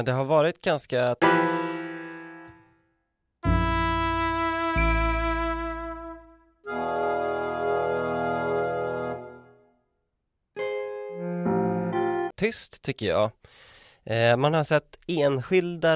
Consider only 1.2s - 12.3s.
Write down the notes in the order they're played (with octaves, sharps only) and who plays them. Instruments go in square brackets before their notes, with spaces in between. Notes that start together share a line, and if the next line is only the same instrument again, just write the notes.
[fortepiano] E3 F3 G4 B4
[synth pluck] A#1 F#2 [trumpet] E4
[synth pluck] A1 D7
[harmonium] E2 B2 G#4 F5
[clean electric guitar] G#4 C5
[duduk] F3
[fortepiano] A1
[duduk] F4 [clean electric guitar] G4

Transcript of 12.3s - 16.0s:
tyst tycker jag. Eh, man har sett enskilda